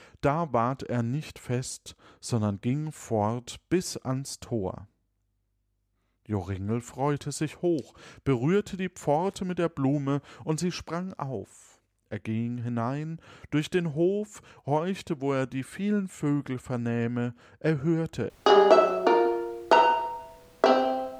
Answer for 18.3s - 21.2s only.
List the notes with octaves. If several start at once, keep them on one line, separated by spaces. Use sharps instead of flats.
G3 G#3 G#4
F#3 E5
F4 A#4
B4 E5 A#5
C4 E5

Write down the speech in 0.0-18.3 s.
da ward er nicht fest, sondern ging fort bis ans Tor. Joringel freute sich hoch, berührte die Pforte mit der Blume, und sie sprang auf. Er ging hinein durch den Hof, horchte, wo er die vielen Vögel vernähme, er hörte